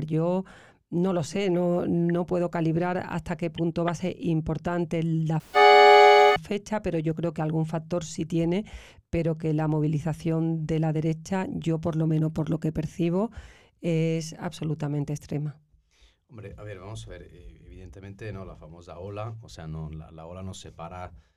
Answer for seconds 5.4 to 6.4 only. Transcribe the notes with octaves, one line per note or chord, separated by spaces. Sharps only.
G#4 D5 F#5